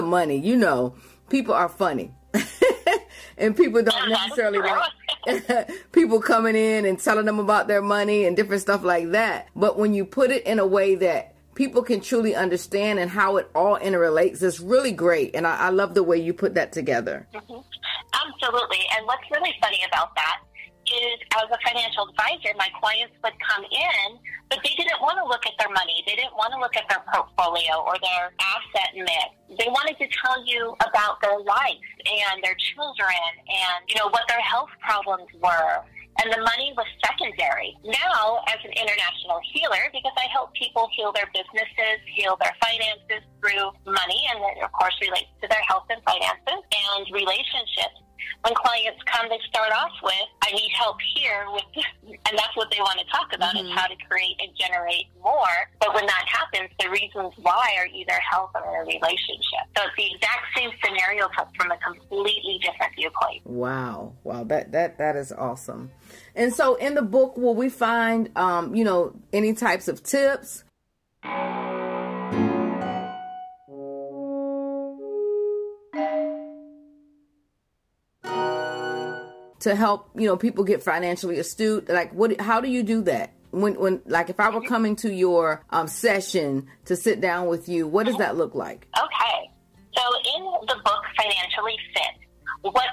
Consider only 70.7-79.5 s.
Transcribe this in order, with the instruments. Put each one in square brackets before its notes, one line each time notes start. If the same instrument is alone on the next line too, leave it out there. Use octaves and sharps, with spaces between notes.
[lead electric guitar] B1
[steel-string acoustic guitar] A3 C#4 F4
F#5
[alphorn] C#3
C#4
G#4
[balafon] D4 D#5 G5
[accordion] B2 D#3 F#6 [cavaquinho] F#4 A#4 D#5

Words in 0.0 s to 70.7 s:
money you know people are funny. And people don't necessarily like people coming in and telling them about their money and different stuff like that. But when you put it in a way that people can truly understand and how it all interrelates it's really great. And i, I love the way you put that together. Mm-hmm. Absolutely. And what's really funny about that is as a financial advisor, my clients would come in, but they didn't want to look at their money. They didn't want to look at their portfolio or their asset mix. They wanted to tell you about their life and their children and, you know, what their health problems were. And the money was secondary. Now, as an international healer, because I help people heal their businesses, heal their finances through money, and that, of course, relates to their health and finances and relationships when clients come, they start off with, I need help here with, and that's what they want to talk about is how to create and generate more. But when that happens, the reasons why are either health or a relationship. So it's the exact same scenario but from a completely different viewpoint. Wow, wow, that that that is awesome. And so, in the book, will we find, um, you know, any types of tips